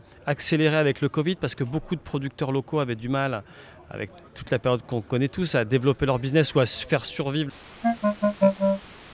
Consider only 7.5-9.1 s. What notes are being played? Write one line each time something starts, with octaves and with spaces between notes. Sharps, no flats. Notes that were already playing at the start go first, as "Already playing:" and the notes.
A#3
G#3
G#3
G3
G3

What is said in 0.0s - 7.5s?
accéléré avec le Covid parce que beaucoup de producteurs locaux avaient du mal avec toute la période qu'on connaît tous, à développer leur business ou à faire survivre